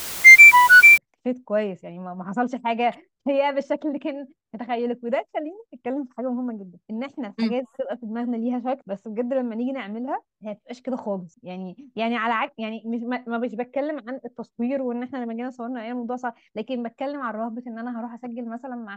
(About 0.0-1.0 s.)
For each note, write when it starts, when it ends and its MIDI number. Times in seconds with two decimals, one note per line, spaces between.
0.25 0.34 96
0.39 0.52 98
0.53 0.67 83
0.69 0.80 90
0.83 0.94 98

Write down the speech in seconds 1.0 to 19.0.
تفيد كويس يعني ما, ما حصلش حاجة سيئة بالشكل اللي كان متخيلك. وده خلينا نتكلم في حاجة مهمة جدا إن إحنا. الحاجات بتبقى في دماغنا ليها شكل بس بجد لما نيجي نعملها هي ما بتبقاش كده خالص. يعني يعني على عكس يعني مش ما ما مش بتكلم عن التصوير وإن إحنا لما جينا صورنا إيه الموضوع صعب لكن بتكلم عن رهبة إن أنا هروح أسجل مثلا مع